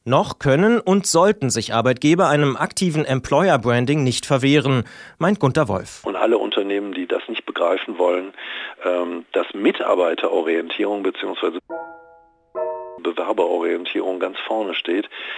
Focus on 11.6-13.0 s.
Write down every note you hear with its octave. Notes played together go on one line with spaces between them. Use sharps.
E4 B4 E5 G#5
F#4 A#4 D#5 A#5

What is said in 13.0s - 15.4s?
Bewerberorientierung ganz vorne steht,